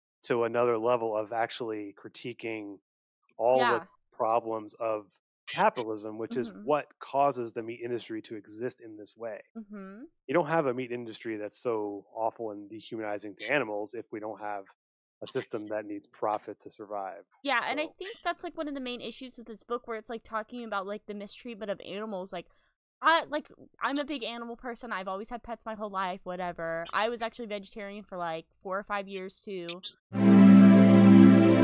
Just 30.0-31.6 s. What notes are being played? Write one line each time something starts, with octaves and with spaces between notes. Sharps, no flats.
A2 G3 C4 E4